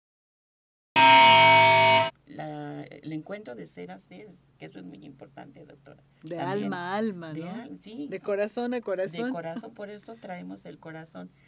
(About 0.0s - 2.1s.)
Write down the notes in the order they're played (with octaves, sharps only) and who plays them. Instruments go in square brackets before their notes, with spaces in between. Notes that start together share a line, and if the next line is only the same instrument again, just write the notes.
[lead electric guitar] E5 A#5